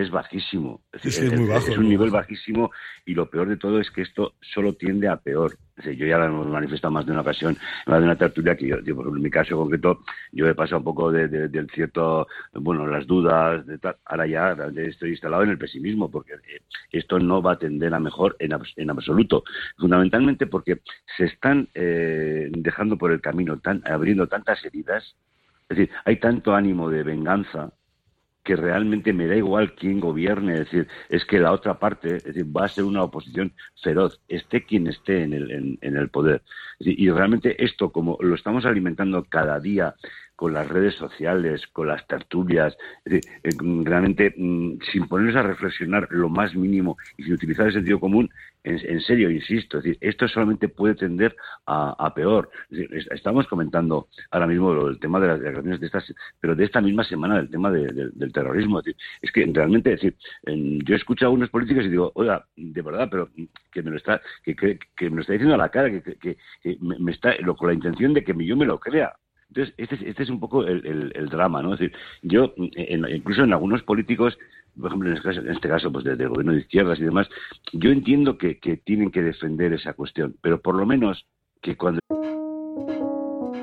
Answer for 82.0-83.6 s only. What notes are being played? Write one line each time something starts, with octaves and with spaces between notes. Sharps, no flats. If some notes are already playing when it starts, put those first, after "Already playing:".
D#4
C#4
D#4
C#4
B3